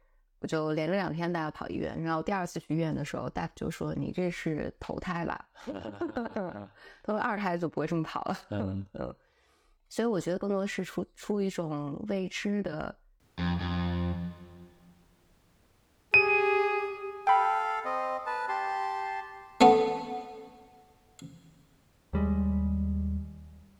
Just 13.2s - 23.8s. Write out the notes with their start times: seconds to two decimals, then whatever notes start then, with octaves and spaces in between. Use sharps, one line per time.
13.39 F2
13.61 F2
16.14 G4 G#4 D#7
17.27 A4 F5 G5 B5
17.85 C4 D#5
18.26 B4 A5
18.49 G4 A5 C6
19.61 A3 B3
22.13 D#2 G3 G#3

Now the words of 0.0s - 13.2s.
我就连着两天带他跑医院，然后第二次去医院的时候，大夫就说：“你这是头胎吧？”他说：“二胎就不会这么跑了。”嗯嗯，所以我觉得更多的是出出一种未知的